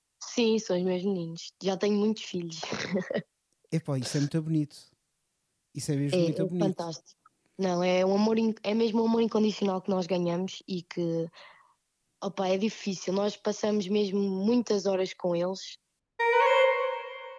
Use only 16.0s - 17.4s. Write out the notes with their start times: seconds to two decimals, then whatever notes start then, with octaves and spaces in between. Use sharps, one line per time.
16.20 A#4
16.33 B4
16.41 C#5
16.47 C5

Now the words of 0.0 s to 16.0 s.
Sim, são os meus meninos. Já tenho muitos filhos. Epá, isso é muito bonito. Isso é mesmo É, muito é bonito. fantástico. Não, é um amor, é mesmo um amor incondicional que nós ganhamos e que opa, é difícil. Nós passamos mesmo muitas horas com eles